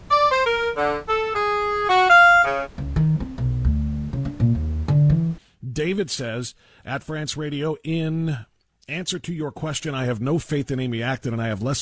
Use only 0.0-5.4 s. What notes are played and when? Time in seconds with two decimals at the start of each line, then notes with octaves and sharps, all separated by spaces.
0.11 D5
0.31 C5
0.46 A#4
0.77 D3
1.08 A4
1.35 G#4
1.89 F#4
2.10 F5
2.44 C#3
2.78 C#2
2.96 D#3
3.20 C4
3.38 B1
3.65 D2
4.13 C#3
4.25 D4
4.40 A#2
4.55 D#2
4.88 D3
5.10 E3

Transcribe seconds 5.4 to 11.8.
David says at Frantz Radio, in answer to your question, I have no faith in Amy Acton and I have less